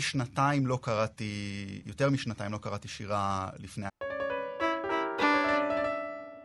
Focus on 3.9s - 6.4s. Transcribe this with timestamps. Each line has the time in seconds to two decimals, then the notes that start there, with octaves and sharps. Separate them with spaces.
4.01 C#5
4.10 D5
4.20 C#5
4.30 B4
4.60 E4 C#5
4.84 G4
4.89 E4 A#4
5.18 D4 B4
5.34 C#5
5.44 E5
5.48 D5
5.70 E5
5.77 D5
5.84 E5